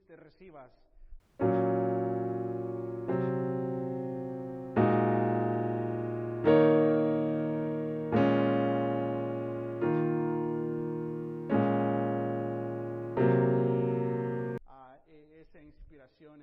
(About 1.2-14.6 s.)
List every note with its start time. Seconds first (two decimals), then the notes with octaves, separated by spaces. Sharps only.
1.39 A#2 F#3 C#4
3.08 C3 F#3 C4
4.76 A#2 G#3 D#4 F#4
6.44 D#3 A#3 D#4 A#4 C#5
8.12 A#2 G#3 C#4 F4
9.81 D#3 A#3 F4
11.50 A#2 G#3 C#4
13.17 C3 F#3 A#3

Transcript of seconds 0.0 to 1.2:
te recibas